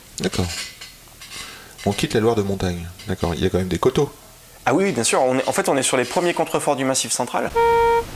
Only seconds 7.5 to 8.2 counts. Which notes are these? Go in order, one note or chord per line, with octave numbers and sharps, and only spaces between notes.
A#4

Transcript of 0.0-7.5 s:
D'accord. On quitte la Loire de montagne. D'accord, il y a quand même des coteaux. Ah oui, bien sûr. On est, en fait, on est sur les premiers contreforts du Massif central.